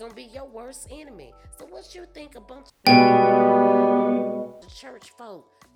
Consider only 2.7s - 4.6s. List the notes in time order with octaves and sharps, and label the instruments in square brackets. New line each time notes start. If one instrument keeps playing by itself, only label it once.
[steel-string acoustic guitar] B2 G#3 [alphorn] G3 [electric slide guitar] B3 [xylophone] G5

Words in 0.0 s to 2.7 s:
to be your worst enemy. So what you think a bunch